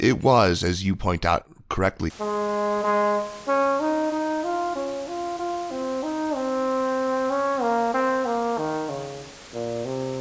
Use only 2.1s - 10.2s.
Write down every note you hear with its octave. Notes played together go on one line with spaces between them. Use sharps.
G#3
G#3
C#4
D#4
D#4
F4
C#4
F4
F4
C4
D#4
C4
C#4
A#3
C4
A#3
D#3
C#3
A#2
C3